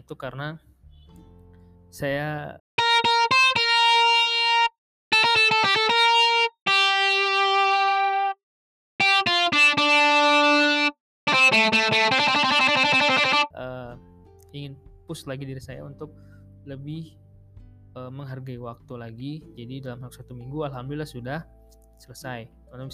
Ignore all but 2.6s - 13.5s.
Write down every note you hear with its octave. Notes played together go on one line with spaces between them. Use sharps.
A#4
A#4
C5
A#4
A4
A#4
A4
A4
G4
A4
A#4
G4
G4
F4
D4
D4
D4
C4
A3
A3
A3
C4
D4
C4
D4
C4
D4
C4
D4
C4
D4
C4
D4
C4
D4
C4
D4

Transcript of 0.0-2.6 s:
itu karena saya